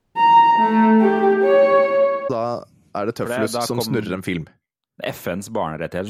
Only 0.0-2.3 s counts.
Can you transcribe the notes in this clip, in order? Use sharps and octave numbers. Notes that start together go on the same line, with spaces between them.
A#5
A3
G4
C#5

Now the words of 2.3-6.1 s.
da er det Tøflus som kom- snurrer en film. FNs barnerettigheter